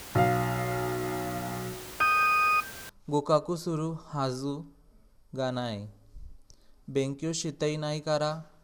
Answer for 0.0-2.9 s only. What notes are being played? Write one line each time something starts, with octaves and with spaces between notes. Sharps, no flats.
B1 F5
D#6 G6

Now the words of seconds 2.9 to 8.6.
gokaku suru hazu ganai. Benkyo shitai nai kara